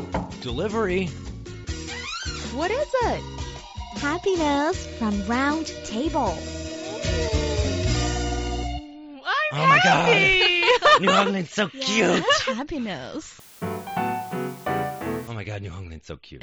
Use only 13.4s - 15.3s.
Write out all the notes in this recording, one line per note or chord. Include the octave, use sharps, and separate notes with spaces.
G2 F#3 A3
G5
A2 F#3 B3 F#5 A5
C#3 F#3 B3
E2 C#3 G3 D5 F#5
E2 B2 A3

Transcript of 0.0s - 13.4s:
delivery. What is it? Happiness from Round Table. I'm Oh my God. happy. New England's so cute. Happiness.